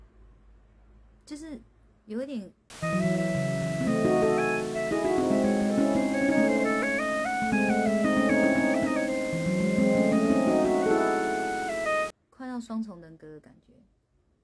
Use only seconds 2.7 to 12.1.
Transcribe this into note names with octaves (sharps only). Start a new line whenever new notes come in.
E3 D#5
F#3
E3 E5
E5
C#3
E3
C4
A3 D#5
D#4 F#4
F#4 A4
G#5
E5
E4 G#4 D#5
D#4 F#4 E5
C4 D#4
G#3 C4 E5
G#3 C#5
G#3
A4
C#4 E4
C4 D#4 C5
C#5
C#4
D#4 C#5
A3 C#4
C5
C5
A4
C#5
D#5
F#5
A3
G#3 C4 G#5
A3 F#5
G#3 E5
C4 D#4 D#5
A3 C#4
C4 D#4 C#5
C#4 E4
C4 D#4
E5
C4 D#4 D#5
C#5
C5
E3
F#3
G#3
G#3 C4
A3 C#4
A3 C#4 D#5
C#4
C4 D#4
D#4 F#4
D#4 F#4 E5
A4 F#5
E4 G#4
F#5
E5
D#5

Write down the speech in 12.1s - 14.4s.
快要双重人格的感觉，